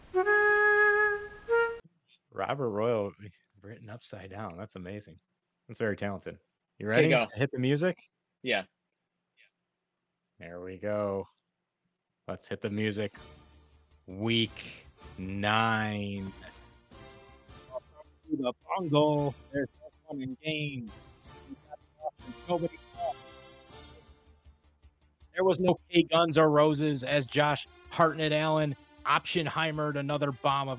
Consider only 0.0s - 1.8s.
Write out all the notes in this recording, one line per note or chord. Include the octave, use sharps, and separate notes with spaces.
F#4
G#4
A#4